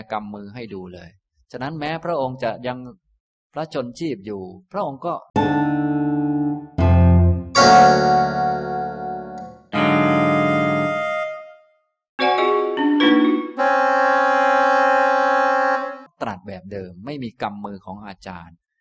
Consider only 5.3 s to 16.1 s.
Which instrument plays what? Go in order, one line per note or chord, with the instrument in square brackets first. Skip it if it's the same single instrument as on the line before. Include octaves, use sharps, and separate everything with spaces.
[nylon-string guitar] D#2 D3 A5
[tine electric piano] F2 [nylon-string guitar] C3 F3
[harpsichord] D2 F#3 A#3 C#4 C#5 D6
[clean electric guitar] G#2 D3 F#3 [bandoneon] D#5 F5
[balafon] C4 F#4 C5 D5 F#5 G#5
F4 F#4 G#4 D#5
C#4 D4
A#3 D4 D#4 F4 B4
F#4
[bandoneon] C4 C#4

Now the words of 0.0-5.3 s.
กำมือให้ดูเลยฉะนั้นแม้พระองค์จะยังพระชนชีพอยู่พระองค์ก็